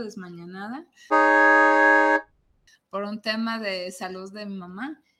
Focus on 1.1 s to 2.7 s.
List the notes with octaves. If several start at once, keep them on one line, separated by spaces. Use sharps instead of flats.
D#4 G#4 C#5